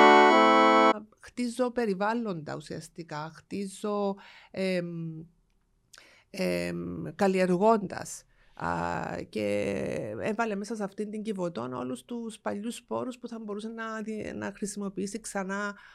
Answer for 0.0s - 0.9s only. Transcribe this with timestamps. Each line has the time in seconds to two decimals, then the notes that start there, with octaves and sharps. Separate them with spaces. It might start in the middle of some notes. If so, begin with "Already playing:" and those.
Already playing: A3 D4 F#4 B5 C#6
0.30 A3 C4 E4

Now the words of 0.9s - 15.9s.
χτίζω περιβάλλοντα ουσιαστικά, χτίζω ε, ε, καλλιεργώντας και έβαλε μέσα σε αυτήν την κυβωτόν όλους τους παλιούς σπόρους που θα μπορούσε να, να χρησιμοποιήσει ξανά